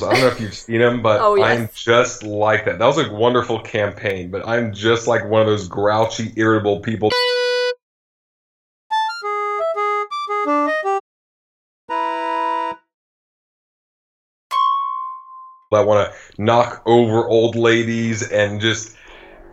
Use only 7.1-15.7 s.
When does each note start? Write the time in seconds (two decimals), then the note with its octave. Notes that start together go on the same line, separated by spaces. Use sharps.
7.12 B4
8.91 A5
9.09 F6
9.23 G#4
9.59 E5
9.76 G#4
10.11 D6
10.29 G#4
10.46 D4
10.67 D#5
10.84 G4
11.90 E4 B4 A#5
14.51 C6 C#6